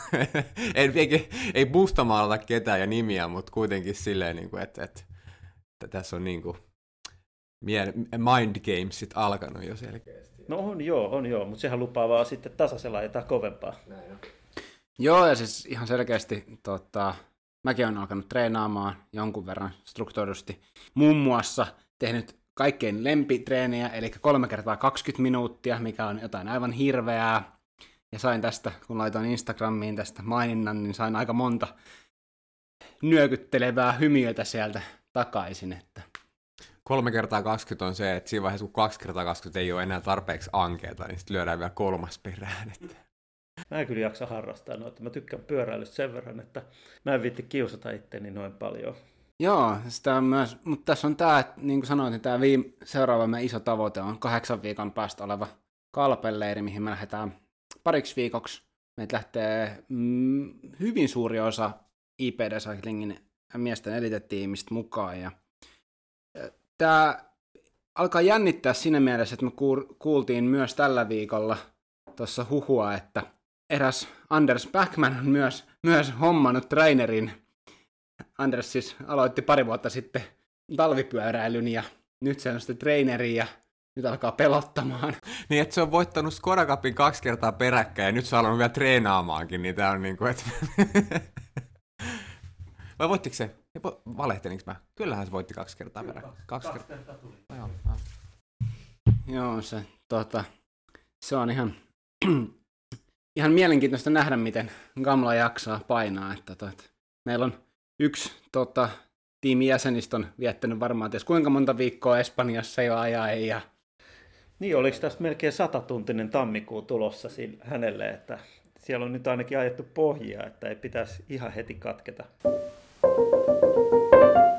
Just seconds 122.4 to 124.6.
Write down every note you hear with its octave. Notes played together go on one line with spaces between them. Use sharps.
D5
C5
A#4
C5
D5
C5
A#4
A#4
C5
D5
F5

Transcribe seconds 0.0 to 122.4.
ei, ei, ei mustamaalata ketään ja nimiä, mutta kuitenkin silleen, niin kuin, että, että, että tässä on niin kuin, mind gamesit alkanut jo selkeästi. No on joo, on joo, mutta sehän lupaa vaan sitten tasaisella jotain kovempaa. Näin on. Joo, ja siis ihan selkeästi tota, mäkin olen alkanut treenaamaan jonkun verran strukturoidusti. Muun muassa tehnyt kaikkein lempitreenejä, eli kolme kertaa 20 minuuttia, mikä on jotain aivan hirveää. Ja sain tästä, kun laitoin Instagramiin tästä maininnan, niin sain aika monta nyökyttelevää hymiötä sieltä takaisin. Että. Kolme kertaa 20 on se, että siinä vaiheessa kun kaksi kertaa 20 ei ole enää tarpeeksi ankeeta, niin sitten lyödään vielä kolmas perään. Että. Mä en kyllä jaksa harrastaa noita. Mä tykkään pyöräilystä sen verran, että mä en viitti kiusata itteni noin paljon. Joo, sitä myös, mutta tässä on tämä, niin kuin sanoin, niin tämä viime, seuraava meidän iso tavoite on kahdeksan viikon päästä oleva kalpelleiri, mihin me lähdetään pariksi viikoksi. Meitä lähtee mm, hyvin suuri osa IPD Cyclingin miesten elitetiimistä mukaan. Ja, tämä alkaa jännittää siinä mielessä, että me kuultiin myös tällä viikolla tuossa huhua, että eräs Anders Backman on myös, myös hommannut trainerin Anders siis aloitti pari vuotta sitten talvipyöräilyn ja nyt se on sitten treeneri ja nyt alkaa pelottamaan. Niin, että se on voittanut Skoda Cupin kaksi kertaa peräkkäin ja nyt se on alkanut vielä treenaamaankin, niin tää on niin kuin, että... Vai voittiko se? Valehtelinko mä? Kyllähän se voitti kaksi kertaa peräkkäin. Kaksi, kaksi kertaa tuli. No, joo, joo. joo, se, tota, se on ihan ihan mielenkiintoista nähdä, miten Gamla jaksaa painaa. Että, että, että meillä on yksi tota, tiimin jäsenistä on viettänyt varmaan ties kuinka monta viikkoa Espanjassa jo ajaa ja niin, oliko tästä melkein satatuntinen tammikuu tulossa hänelle, että siellä on nyt ainakin ajettu pohjia, että ei pitäisi ihan heti katketa.